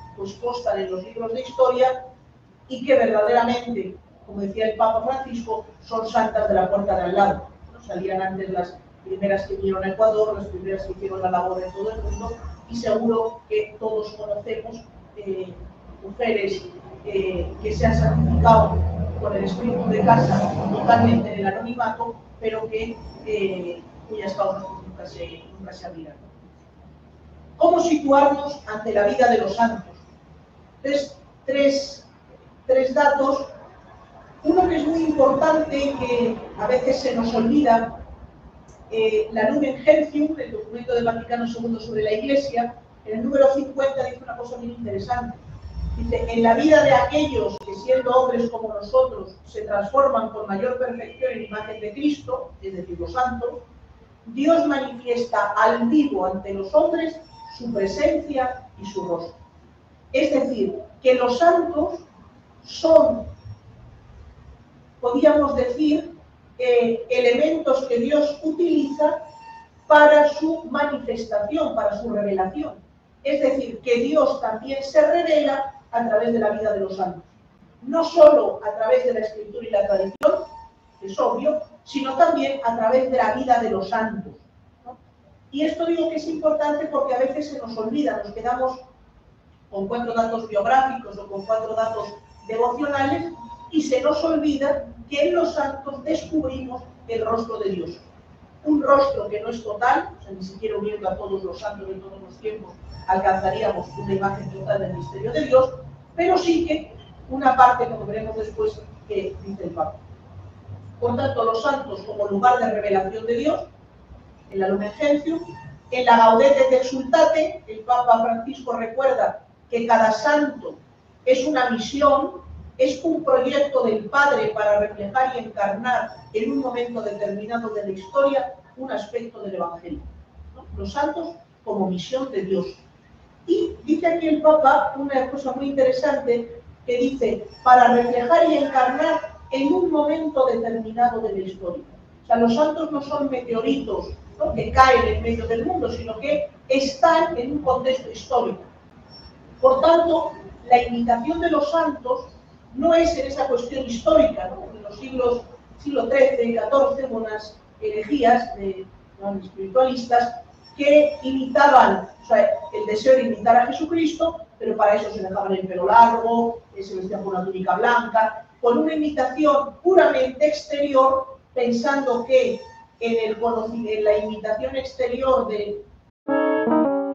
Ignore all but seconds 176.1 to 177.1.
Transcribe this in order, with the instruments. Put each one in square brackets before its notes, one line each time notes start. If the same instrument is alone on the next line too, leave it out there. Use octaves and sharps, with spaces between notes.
[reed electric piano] C#4 [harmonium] D#4 A4 C#5
[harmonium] G3 E4 [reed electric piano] A#3 D#4
[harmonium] G3 [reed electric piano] C#4